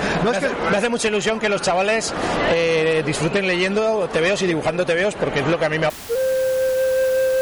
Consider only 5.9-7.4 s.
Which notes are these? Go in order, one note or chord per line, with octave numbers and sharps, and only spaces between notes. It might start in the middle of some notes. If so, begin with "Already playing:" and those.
A#4
C5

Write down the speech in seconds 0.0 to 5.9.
me, hace, me hace mucha ilusión que los chavales eh, disfruten leyendo tebeos y dibujando tebeos, porque es lo que a mí me ha